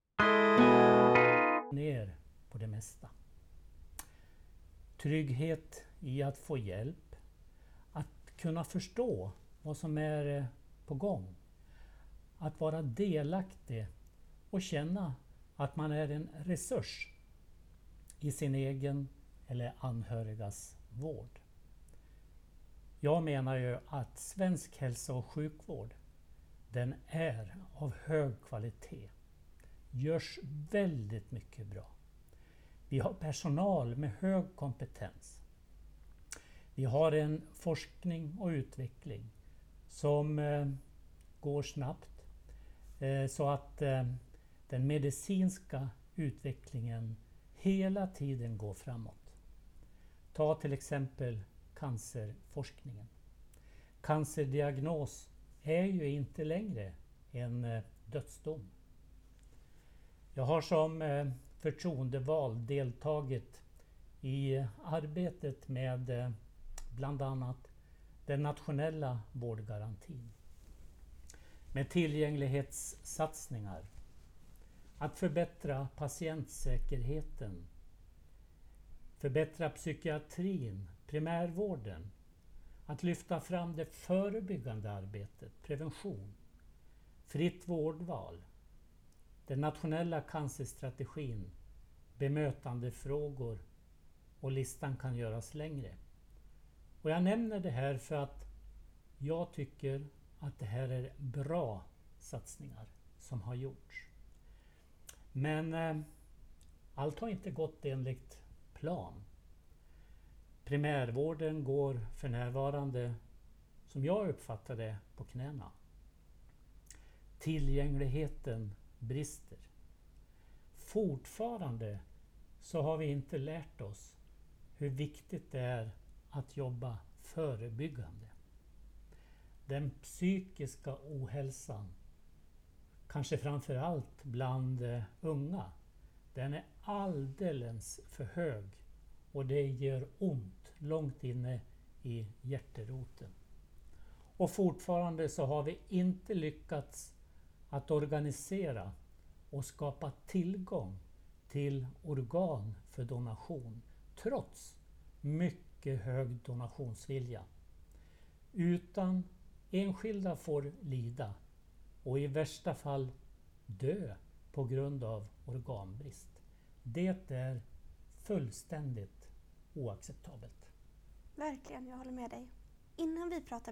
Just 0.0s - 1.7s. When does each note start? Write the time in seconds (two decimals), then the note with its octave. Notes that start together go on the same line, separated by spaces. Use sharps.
0.20 G#3 E4 A4 D#5 C6
0.57 B2 B3 G#5
1.15 D#4 F4 B4